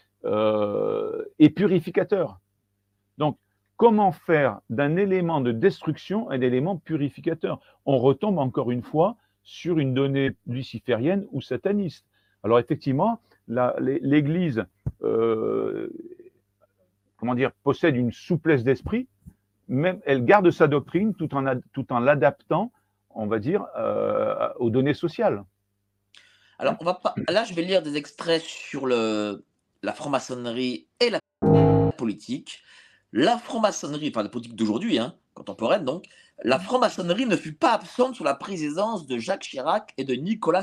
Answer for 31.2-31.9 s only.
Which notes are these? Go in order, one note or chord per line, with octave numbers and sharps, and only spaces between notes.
A1 G#2 D#3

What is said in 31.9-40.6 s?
politique. La franc-maçonnerie, enfin la politique d'aujourd'hui, hein, contemporaine donc, la franc-maçonnerie ne fut pas absente sous la présidence de Jacques Chirac et de Nicolas